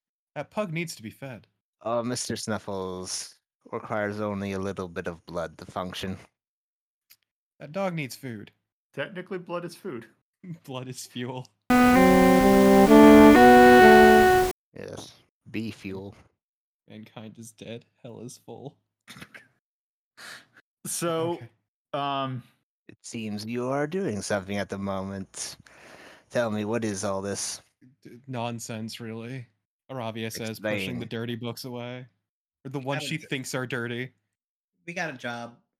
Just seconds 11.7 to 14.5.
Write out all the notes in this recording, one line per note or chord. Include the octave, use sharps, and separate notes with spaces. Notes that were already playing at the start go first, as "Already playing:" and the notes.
Already playing: B3
F#3 C4
G3
A3 D4
B3 F#4
A3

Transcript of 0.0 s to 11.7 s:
Disagree. That pug needs to be fed. Oh, Mr. Snuffles requires only a little bit of blood to function. That dog needs food. Technically, blood is food. Blood is fuel.